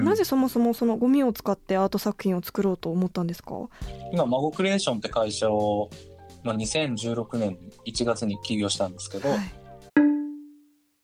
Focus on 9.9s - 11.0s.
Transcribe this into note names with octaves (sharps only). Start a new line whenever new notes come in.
D4